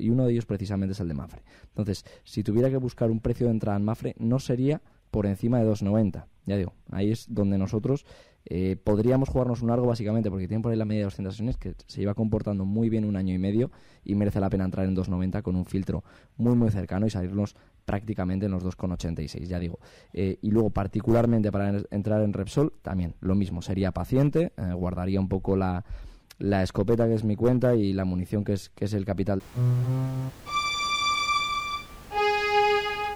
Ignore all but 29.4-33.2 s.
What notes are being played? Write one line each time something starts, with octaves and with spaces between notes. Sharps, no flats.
B2
C3
D6
G#4